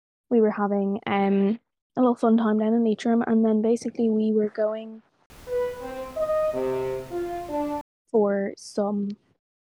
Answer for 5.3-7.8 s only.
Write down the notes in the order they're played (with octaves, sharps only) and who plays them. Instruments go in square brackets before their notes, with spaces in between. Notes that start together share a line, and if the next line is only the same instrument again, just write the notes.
[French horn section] B4
C4
D#5
C3
F4
D4